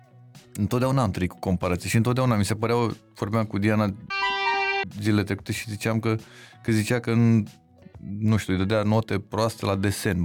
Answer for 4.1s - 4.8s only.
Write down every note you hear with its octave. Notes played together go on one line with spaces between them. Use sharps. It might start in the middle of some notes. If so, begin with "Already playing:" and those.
Already playing: G4
B5
A#5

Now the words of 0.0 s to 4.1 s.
Întotdeauna am trăit cu comparații și întotdeauna mi se păreau, vorbeam cu Diana